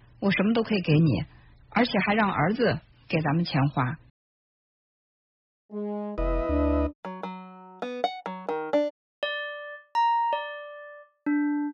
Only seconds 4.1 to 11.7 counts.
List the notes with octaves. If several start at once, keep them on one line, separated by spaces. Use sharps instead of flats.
G#3
F1 E2 E4 B4 D#5
D2 D4
F#3
F#3
B3
F#5
F#3
D#3
D4
D5
A#5
D5
D4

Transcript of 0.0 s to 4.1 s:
我什么都可以给你。而且还让儿子给咱们钱花，